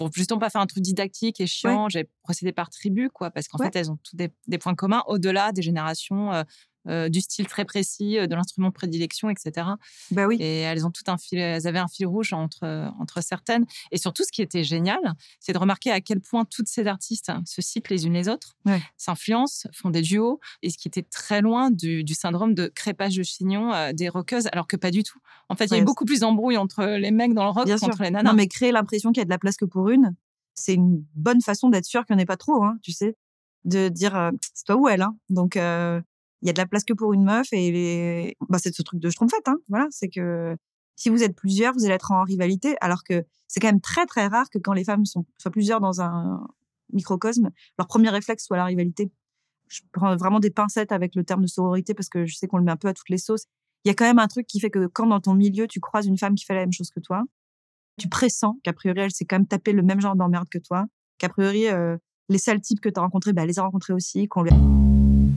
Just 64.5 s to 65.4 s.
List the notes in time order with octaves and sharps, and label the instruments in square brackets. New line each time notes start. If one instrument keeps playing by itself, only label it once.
[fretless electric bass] C#2